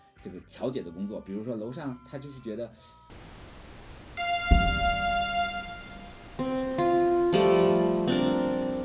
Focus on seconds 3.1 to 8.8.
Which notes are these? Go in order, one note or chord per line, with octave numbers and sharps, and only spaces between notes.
F5
G3
C4
F4
F3 G3 A3
C4 D4 A#4